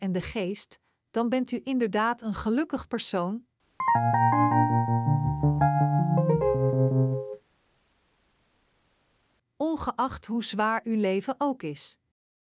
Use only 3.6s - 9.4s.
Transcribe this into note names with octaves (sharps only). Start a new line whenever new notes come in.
C6
A#5
A#2 F5 G#5
A#2 G5 A#5
D4 G#5 C6
A#2 G5 A#5
A#2
A#2
D3
D2
D3
D3 F5 G#5
D3
F3
D#3 C5
A#4
C2
G#4 C5
C3
C3
C3